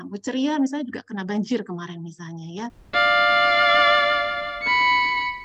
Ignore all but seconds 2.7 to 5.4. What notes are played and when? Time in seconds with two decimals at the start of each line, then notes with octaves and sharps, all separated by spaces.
2.94 D5 F5
4.63 B5 C#7